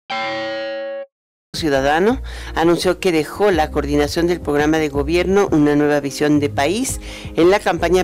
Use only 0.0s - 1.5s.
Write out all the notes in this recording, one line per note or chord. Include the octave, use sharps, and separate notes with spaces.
C#5 G5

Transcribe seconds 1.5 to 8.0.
Ciudadano anunció que dejó la coordinación del programa de gobierno Una nueva visión de país en la campaña